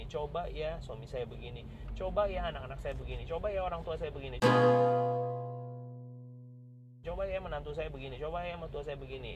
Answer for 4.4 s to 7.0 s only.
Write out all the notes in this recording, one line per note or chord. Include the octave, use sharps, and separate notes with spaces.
B2 B3 F4 G#4